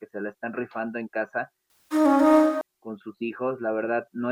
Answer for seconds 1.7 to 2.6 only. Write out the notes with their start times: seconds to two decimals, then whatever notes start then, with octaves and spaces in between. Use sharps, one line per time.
1.92 D#4
2.06 C#4
2.20 D#4